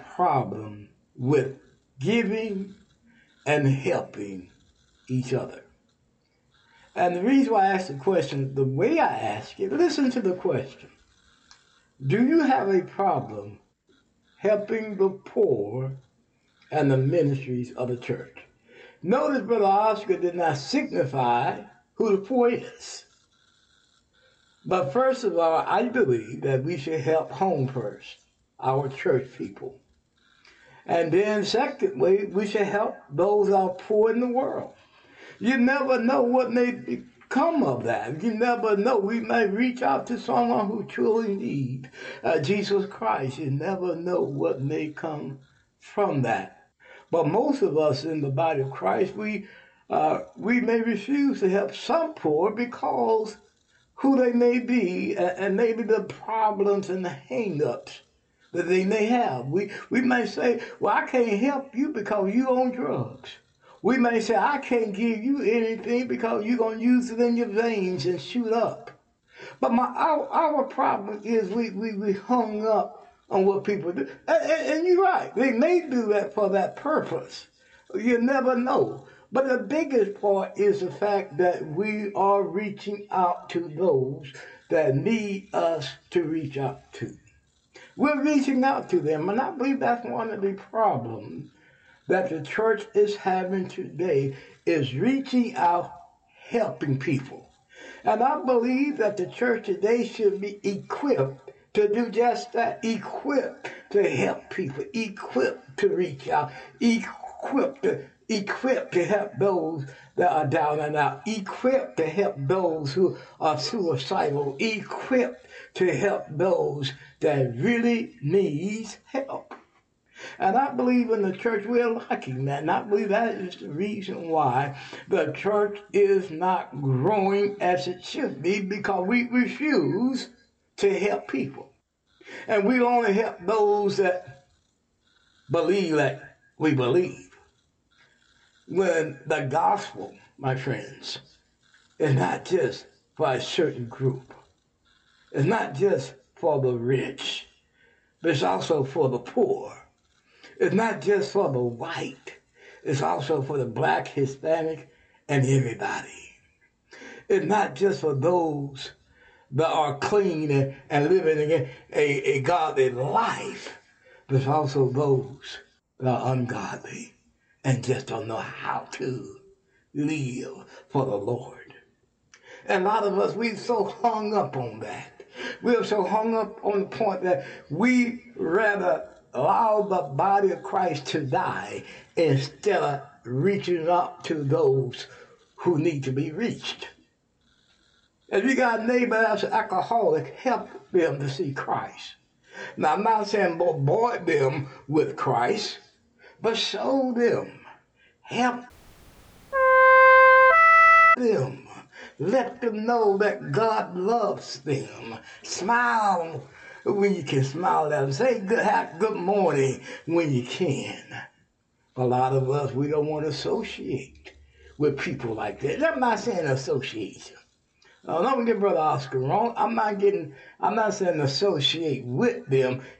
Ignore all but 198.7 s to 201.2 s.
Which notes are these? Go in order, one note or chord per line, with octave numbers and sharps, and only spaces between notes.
C5
E5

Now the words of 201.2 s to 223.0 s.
them, let them know that God loves them. Smile when you can smile at them. Say good, good morning when you can. A lot of us, we don't want to associate with people like that. I'm not saying association. Uh, don't get Brother Oscar wrong. I'm not getting, I'm not saying associate with them